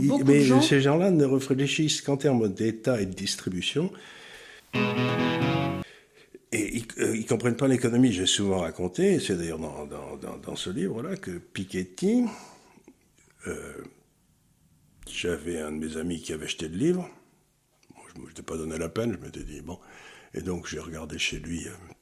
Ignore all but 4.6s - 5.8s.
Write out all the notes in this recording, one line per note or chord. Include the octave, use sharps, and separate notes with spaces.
B2 G#3
B2
E3
B2
F#2 C#3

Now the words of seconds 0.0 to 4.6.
mais ces gens-là ne réfléchissent qu'en termes d'État et de distribution,